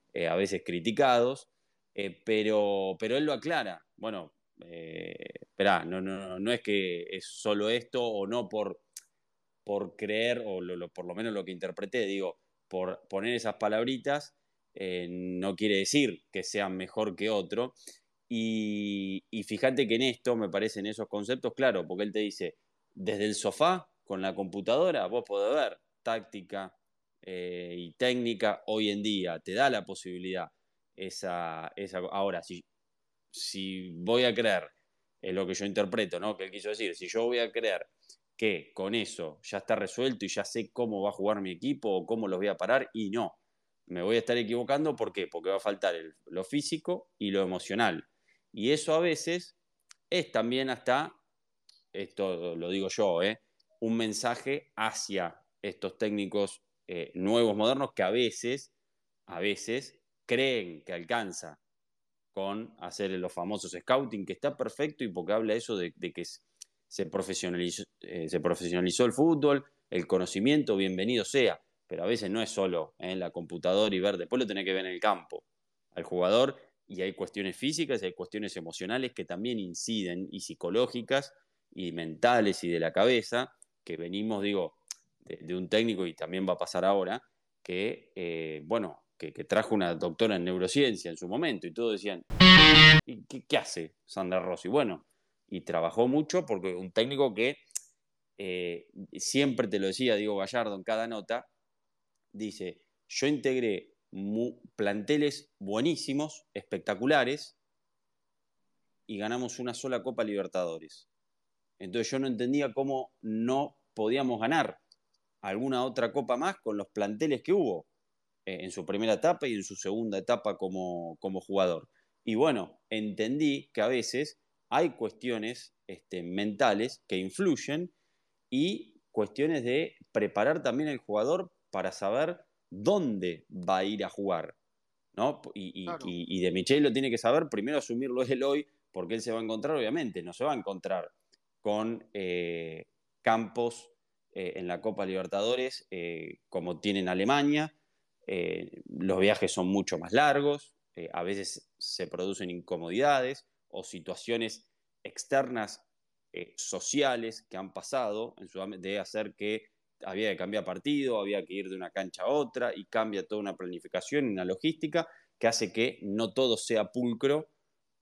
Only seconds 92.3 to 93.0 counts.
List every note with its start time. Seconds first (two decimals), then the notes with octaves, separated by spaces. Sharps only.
92.41 F#3
92.58 D#3
92.75 D#3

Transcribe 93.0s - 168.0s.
¿y qué, hace Sandra Rossi? Bueno, y trabajó mucho porque un técnico que eh, siempre te lo decía Diego Gallardo en cada nota, dice, yo integré planteles buenísimos, espectaculares, y ganamos una sola Copa Libertadores. Entonces yo no entendía cómo no podíamos ganar alguna otra copa más con los planteles que hubo. Eh, en su primera etapa y en su segunda etapa como, jugador. Y bueno, entendí que a veces hay cuestiones este, mentales que influyen y cuestiones de preparar también el jugador para saber dónde va a ir a jugar. ¿no? Y, de Michel lo tiene que saber, primero asumirlo él hoy, porque él se va a encontrar, obviamente, no se va a encontrar con eh, campos eh, en la Copa Libertadores como tiene en Alemania, eh, los viajes son mucho más largos, eh, a veces se producen incomodidades o situaciones externas eh, sociales que han pasado en de hacer que había que cambiar partido, había que ir de una cancha a otra y cambia toda una planificación y una logística que hace que no todo sea pulcro